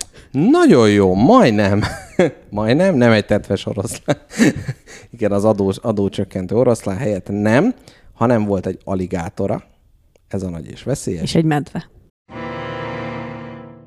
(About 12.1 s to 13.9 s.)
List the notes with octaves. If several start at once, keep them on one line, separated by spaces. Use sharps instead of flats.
D#2 A#2 D3 E3 A#3 C4